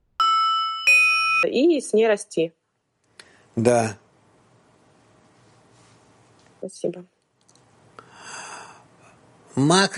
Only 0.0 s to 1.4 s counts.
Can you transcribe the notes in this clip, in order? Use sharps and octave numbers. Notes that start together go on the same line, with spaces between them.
E6
D#7